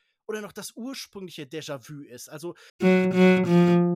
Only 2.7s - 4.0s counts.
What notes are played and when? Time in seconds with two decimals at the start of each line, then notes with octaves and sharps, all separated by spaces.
2.81 F#3
3.14 F#3
3.47 F3